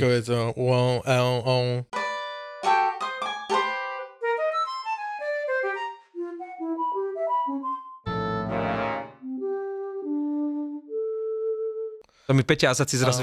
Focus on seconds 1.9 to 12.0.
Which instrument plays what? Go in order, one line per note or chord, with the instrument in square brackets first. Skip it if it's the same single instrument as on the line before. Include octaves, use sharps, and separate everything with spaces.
[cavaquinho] B4 D5
F#4 G4 A4 G5
C5 D#6
G#5 D6
G4 A4 B4 C5
[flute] A#4
D#5
E6
C6
A5
G#5
D5
C5
G4
A#5
F4
F#5
E4
B5
G4
E5
B5
C#4
C6
[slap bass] A#1 F2 D#3 [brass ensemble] A2 [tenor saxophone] A4
[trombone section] D#2 A#2 [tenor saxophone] C#3
[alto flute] C4
G4
D4
A4